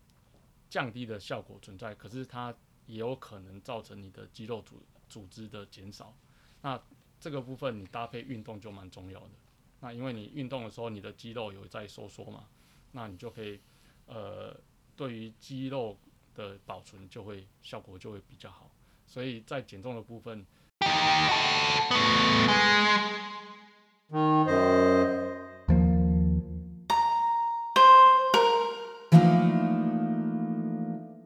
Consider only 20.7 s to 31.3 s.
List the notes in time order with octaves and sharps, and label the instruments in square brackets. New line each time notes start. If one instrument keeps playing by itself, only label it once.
[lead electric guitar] D#4 G4
F#4 A4
A3 B3
G#3
[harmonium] D#3
F#2 C5 D#5
[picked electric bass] D#2 F3 A#3
[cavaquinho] A#5
C5
A#4
[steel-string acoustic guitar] E3 F3 A3 A#3 D4 D#4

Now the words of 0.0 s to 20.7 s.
降低的效果存在，可是它也有可能造成你的肌肉组组织的减少。那这个部分你搭配运动就蛮重要的。那因为你运动的时候，你的肌肉有在收缩嘛，那你就可以呃，对于肌肉的保存就会效果就会比较好。所以在减重的部分，